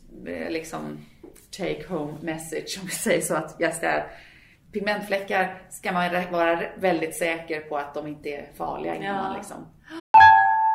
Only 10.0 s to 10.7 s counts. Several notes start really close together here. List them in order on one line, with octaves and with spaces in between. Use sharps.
A5 G5 G#6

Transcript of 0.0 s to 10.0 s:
liksom take home message om vi säger så att just det här, pigmentfläckar ska man vara väldigt säker på att de inte är farliga innan Ja. man liksom,